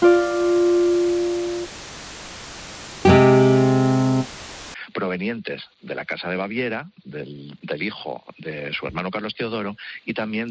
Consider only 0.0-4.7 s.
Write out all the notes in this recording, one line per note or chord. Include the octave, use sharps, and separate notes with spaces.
F4 D5
C3 G#3 G4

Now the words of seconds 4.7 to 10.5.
provenientes de la Casa de Baviera, del, hijo de su hermano Carlos Teodoro, y también